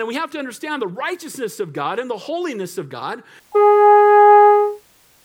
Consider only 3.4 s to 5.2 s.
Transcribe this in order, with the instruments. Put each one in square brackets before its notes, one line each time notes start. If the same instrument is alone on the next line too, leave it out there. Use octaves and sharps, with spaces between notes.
[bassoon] G#4 [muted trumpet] G#5